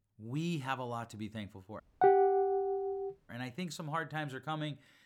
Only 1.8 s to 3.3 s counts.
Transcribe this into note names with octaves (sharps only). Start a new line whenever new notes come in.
G4 F#5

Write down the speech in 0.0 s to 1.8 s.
We have a lot to be thankful for.